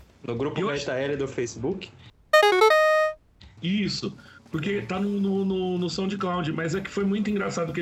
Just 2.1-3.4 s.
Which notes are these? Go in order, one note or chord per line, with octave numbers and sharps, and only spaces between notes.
D#5
G#4
F#4
A4
D#5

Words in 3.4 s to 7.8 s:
Isso. Porque tá no, no, no, no SoundCloud, mas é que foi muito engraçado que a